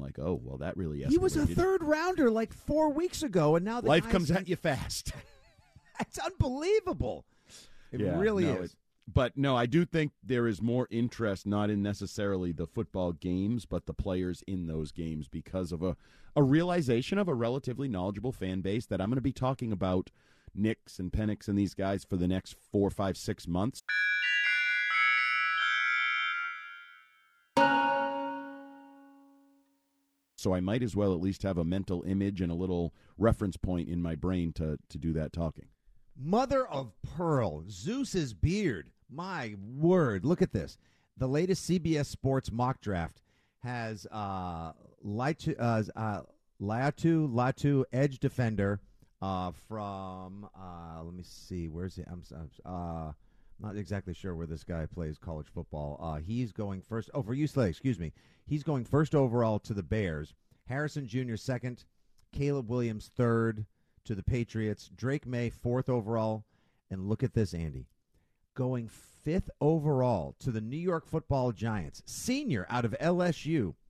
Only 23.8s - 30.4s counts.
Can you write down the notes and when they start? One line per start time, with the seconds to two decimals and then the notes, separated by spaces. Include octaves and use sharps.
23.89 F#6 G#6 A6 D7
24.22 G#6 A6 B6 F7
24.44 F#6 C7 D7
24.90 E6 G#6 C7 C#7
25.17 B6 D7
25.58 F6 G6 G7
27.57 C#4 A#5 F6 F#6